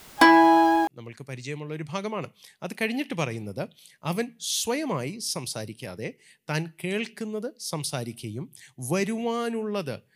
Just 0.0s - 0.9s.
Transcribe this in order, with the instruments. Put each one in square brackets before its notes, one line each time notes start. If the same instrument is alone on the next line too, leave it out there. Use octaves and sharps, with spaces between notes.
[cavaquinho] E4 [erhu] G#5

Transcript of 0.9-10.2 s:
നമ്മൾക്ക് പരിചയമുള്ള ഒരു ഭാഗമാണ്. അത് കഴിഞ്ഞിട്ട് പറയുന്നത് അവൻ സ്വയമായി സംസാരിക്കാതെ താൻ കേൾക്കുന്നത് സംസാരിക്കുകയും വരുവാനുള്ളത്